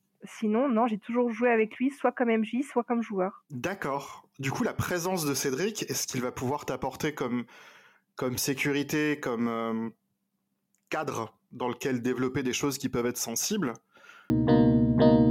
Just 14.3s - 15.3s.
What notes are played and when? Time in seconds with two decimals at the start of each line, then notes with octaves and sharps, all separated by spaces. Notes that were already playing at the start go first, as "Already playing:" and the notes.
Already playing: C#2 B2 A#3 D#4
14.47 C#2 B2 A#3 D#4
14.98 C#2 B2 A#3 D#4